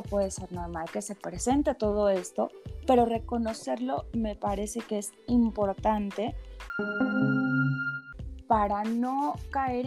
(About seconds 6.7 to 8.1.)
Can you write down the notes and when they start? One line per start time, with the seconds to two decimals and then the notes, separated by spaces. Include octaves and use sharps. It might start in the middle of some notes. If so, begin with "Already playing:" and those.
Already playing: F6
6.79 G#3
7.00 C4
7.22 C#3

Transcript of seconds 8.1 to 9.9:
para no caer